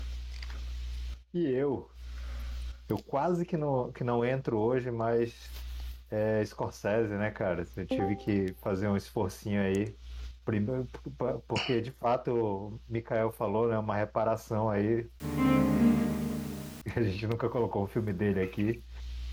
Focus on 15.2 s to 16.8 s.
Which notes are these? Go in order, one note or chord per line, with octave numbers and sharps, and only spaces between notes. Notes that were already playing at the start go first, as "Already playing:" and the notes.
Already playing: D#2 D3 G#3
C4
A#3